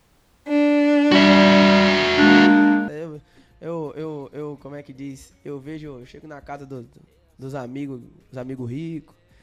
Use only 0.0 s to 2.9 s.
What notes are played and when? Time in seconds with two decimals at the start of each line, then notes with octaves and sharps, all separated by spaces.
0.48 D4
1.12 G3 F#4 E5
2.18 G#3 A#3 D4